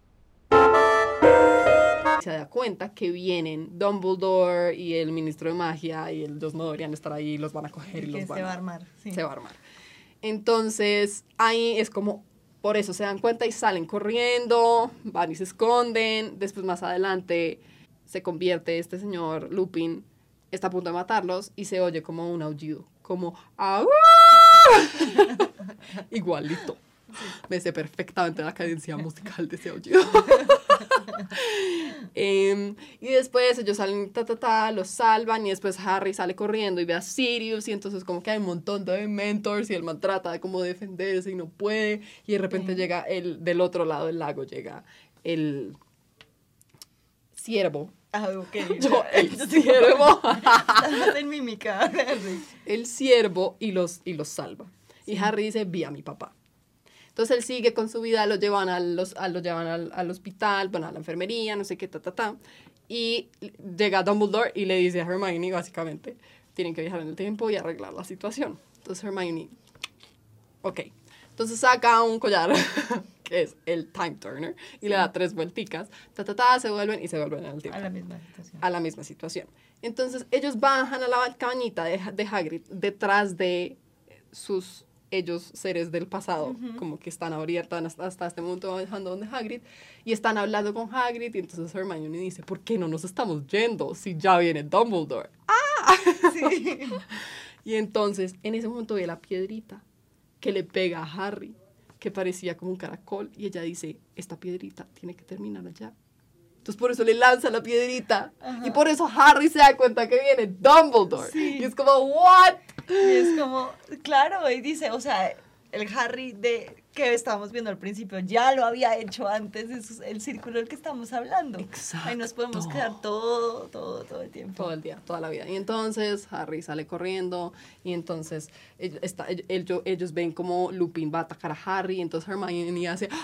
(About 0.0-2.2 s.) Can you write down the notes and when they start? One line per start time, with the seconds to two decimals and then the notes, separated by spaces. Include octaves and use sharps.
0.52 C4 C#4 F4 A4
0.74 D5 E5
1.22 D#4 B4 C5 F5
1.66 D#5
2.05 D#4 C#5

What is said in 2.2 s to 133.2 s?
se da cuenta que vienen Dumbledore y el ministro de magia y ellos no deberían estar ahí, los van a coger y los se van va a armar. Sí. se va a armar. Entonces, ahí es como, por eso se dan cuenta y salen corriendo, van y se esconden. Después, más adelante, se convierte este señor Lupin, está a punto de matarlos y se oye como un aullido, como. Igualito. Me sé perfectamente la cadencia musical de ese aullido. Em, y después ellos salen, ta, ta, ta, los salvan y después Harry sale corriendo y ve a Sirius y entonces como que hay un montón de mentors y el man trata de como defenderse y no puede y de repente llega el, del otro lado del lago llega el ciervo. Ah, ok. Yo, el ciervo. En mímica. El ciervo y los, y los salva. Y Harry dice, vi a mi papá. Entonces él sigue con su vida, lo llevan, al, los, a- lo llevan al, al hospital, bueno, a la enfermería, no sé qué, ta, ta, ta. Y llega Dumbledore y le dice a Hermione, básicamente, tienen que viajar en el tiempo y arreglar la situación. Entonces Hermione, ok. Entonces saca un collar, que es el Time Turner, y le da tres vuelticas, ta, ta, ta, se vuelven y se vuelven en el tiempo A la misma situación. a la misma situación. Entonces ellos bajan a la cabañita de, de Hagrid detrás de sus ellos seres del pasado, como que están ahorita hasta, hasta este momento bajando donde Hagrid y están hablando con Hagrid y entonces Hermione dice, ¿por qué no nos estamos yendo si ya viene Dumbledore? Sí. Y entonces en ese momento ve la piedrita que le pega a Harry, que parecía como un caracol y ella dice, esta piedrita tiene que terminar allá. Entonces por eso le lanza la piedrita Ajá. y por eso Harry se da cuenta que viene Dumbledore. Sí. Y es como, ¿what? Y es como, claro, y dice, o sea, el Harry de que estábamos viendo al principio ya lo había hecho antes, es el círculo del que estamos hablando. Ahí nos podemos Exacto. quedar todo, todo, todo el tiempo. Todo el día, toda la vida. Y entonces Harry sale corriendo y entonces está- ellos, ellos ven como Lupin va a atacar a Harry y entonces Hermione hace